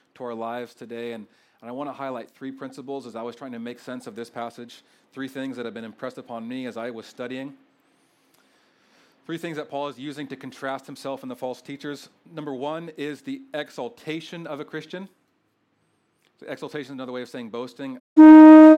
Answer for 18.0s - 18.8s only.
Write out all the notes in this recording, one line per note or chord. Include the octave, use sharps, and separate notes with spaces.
D#4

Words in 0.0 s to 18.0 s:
to our lives today? And, and I want to highlight three principles as I was trying to make sense of this passage, three things that have been impressed upon me as I was studying. Three things that Paul is using to contrast himself and the false teachers. Number one is the exaltation of a Christian. So exaltation is another way of saying boasting.